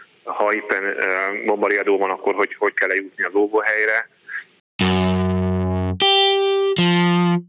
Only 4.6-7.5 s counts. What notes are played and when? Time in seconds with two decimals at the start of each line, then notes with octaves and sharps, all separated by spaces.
4.81 F#2
6.02 G4
6.78 F3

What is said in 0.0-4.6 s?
ha éppen uh, bombariadó van, akkor hogy, hogy kell eljutni az óvóhelyre.